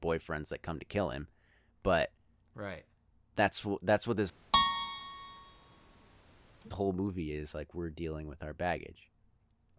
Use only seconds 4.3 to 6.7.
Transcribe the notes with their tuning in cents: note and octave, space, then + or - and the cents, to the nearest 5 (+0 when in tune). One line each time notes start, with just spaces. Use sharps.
A#5 +0 C#6 +0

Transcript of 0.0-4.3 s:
boyfriends that come to kill him. But right. that's what that's what this